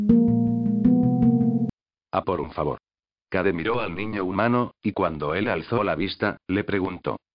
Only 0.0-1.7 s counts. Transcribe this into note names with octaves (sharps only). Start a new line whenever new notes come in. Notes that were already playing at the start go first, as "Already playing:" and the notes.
Already playing: G#3
F3 A#3
A#2
A#2
G#3
F3 B3
C3
C3 A#3
A3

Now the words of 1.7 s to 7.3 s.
A por un favor. Cade miró al niño humano, y cuando él alzó la vista, le preguntó: